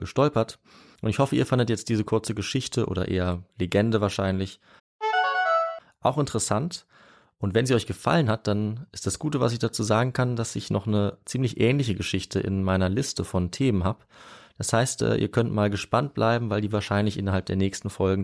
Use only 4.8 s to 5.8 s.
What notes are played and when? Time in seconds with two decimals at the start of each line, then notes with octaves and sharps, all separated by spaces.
5.02 A4
5.13 F#5
5.24 C#5
5.34 F#5
5.45 E5